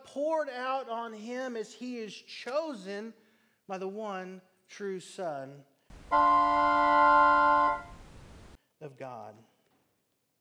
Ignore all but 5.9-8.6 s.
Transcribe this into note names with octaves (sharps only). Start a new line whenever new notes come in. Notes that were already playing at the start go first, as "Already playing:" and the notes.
D4 F5 B5 C6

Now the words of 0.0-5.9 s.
poured out on him as he is chosen by the one true Son